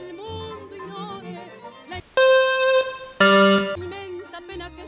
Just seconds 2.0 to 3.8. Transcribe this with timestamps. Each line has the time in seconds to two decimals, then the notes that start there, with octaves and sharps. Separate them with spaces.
2.17 C5
3.20 G3 D5 F6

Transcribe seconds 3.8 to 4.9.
inmensa pena que